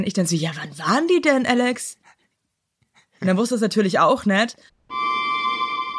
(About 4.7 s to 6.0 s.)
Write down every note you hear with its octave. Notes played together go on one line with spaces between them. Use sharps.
C6 D6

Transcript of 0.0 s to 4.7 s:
Ich dann so, ja, wann waren die denn, Alex? Und dann wusste es natürlich auch nicht.